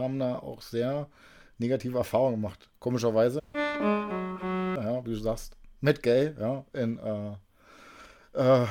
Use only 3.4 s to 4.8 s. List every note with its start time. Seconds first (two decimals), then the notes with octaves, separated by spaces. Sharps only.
3.55 D4
3.83 G#3
4.11 F#3
4.39 F#3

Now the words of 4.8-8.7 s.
ja, wie du sagst, Matt Gay, ja, in äh, äh,